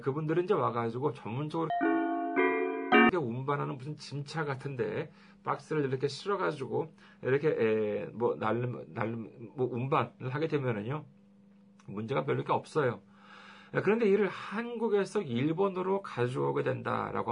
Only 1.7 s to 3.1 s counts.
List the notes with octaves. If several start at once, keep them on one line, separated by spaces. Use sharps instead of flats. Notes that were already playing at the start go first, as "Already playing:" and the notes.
Already playing: F5
C#4 E4 G#4
C#4 F#4 A4
A#3 C#4 F4 G#4 F#5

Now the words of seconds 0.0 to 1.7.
그분들은 이제 와가지고 전문적으로